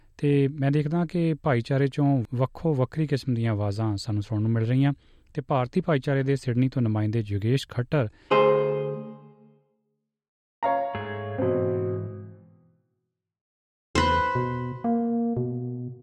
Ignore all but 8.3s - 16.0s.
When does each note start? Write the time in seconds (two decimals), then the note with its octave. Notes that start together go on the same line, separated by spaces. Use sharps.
8.31 D2 G#4 C5
10.63 C#5 F5 A#5
10.95 G#2 A3 G#4
11.38 G#2 B2 E3 C4
13.95 E2 B4 C5
14.35 B2
14.84 A#3
15.37 B2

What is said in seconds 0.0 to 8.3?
ਤੇ ਮੈਂ ਦੇਖਦਾ ਕਿ ਭਾਈਚਾਰੇ 'ਚੋਂ ਵੱਖੋ ਵੱਖਰੀ ਕਿਸਮ ਦੀਆਂ ਆਵਾਜ਼ਾਂ ਸਾਨੂੰ ਸੁਣਨ ਨੂੰ ਮਿਲ ਰਹੀਆਂ। ਤੇ ਭਾਰਤੀ ਭਾਈਚਾਰੇ ਦੇ ਸਿਡਨੀ ਤੋਂ ਨੁਮਾਇੰਦੇ ਜੁਗੇਸ਼ ਖੱਟਰ